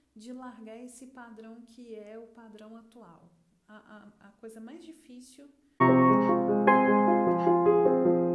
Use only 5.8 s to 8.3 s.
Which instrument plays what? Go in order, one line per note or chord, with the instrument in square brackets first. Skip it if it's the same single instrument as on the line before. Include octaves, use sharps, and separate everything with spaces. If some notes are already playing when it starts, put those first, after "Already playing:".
Already playing: [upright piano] C3 F3 [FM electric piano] A#5 C#6
[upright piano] C4
G#3
F4
G#3
[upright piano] C4 [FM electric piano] G#5 C6
[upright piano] G#3
F4
F3
F4
G#4
C4
F3